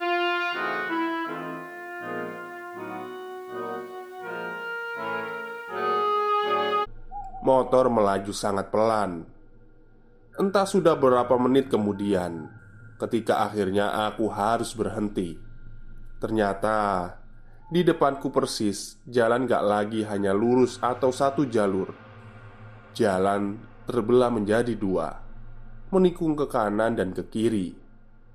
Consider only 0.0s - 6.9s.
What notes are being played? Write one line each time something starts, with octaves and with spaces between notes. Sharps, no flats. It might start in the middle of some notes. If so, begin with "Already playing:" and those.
Already playing: F4
C#3 E3 A3 C4 D#4 F#4
E4
E3 A3 C4 D#4 F4
A#2 F3 G#3 B3 D#4
A2 F#3 B3 D#4 F#4
A#2 F#3 B3 D#4
A#2 F3 G#3 A#4
A2 E3 A3 C#4 E4
A#2 F#3 A3 G#4
A2 F#3 A3 D4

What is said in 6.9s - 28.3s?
Motor melaju sangat pelan Entah sudah berapa menit kemudian Ketika akhirnya aku harus berhenti Ternyata di depanku persis Jalan gak lagi hanya lurus atau satu jalur Jalan terbelah menjadi dua menikung ke kanan dan ke kiri.